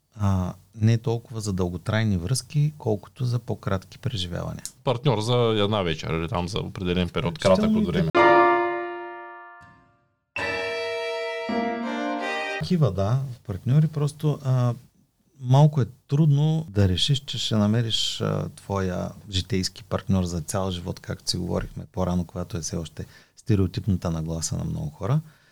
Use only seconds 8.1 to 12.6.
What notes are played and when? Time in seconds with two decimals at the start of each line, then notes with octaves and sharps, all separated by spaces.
8.15 F4 D5 A#5
10.36 A#4 E5 A6 E7
11.49 A#3
11.83 D4 C5
12.19 G4 D#5